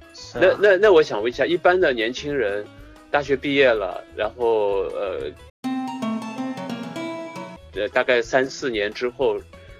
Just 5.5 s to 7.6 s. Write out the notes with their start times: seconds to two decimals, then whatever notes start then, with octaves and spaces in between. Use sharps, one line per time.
5.64 C4
5.87 A#5
6.02 A3
6.22 A5
6.38 C4
6.57 F#3
6.69 A#3
6.83 E3
6.96 E4
7.36 F#3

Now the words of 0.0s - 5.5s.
那那那我想问一下，一般的年轻人大学毕业了，然后呃